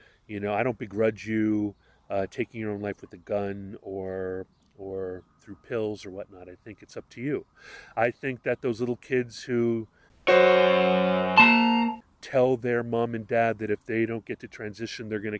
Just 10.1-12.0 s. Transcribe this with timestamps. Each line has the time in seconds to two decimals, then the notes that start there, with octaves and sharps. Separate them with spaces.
10.28 F#2 F#4 C5 C#5
11.38 A#3 A5 A#5 C6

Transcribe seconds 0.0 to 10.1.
You know, I don't begrudge you uh, taking your own life with a gun or or through pills or whatnot. I think it's up to you. I think that those little kids who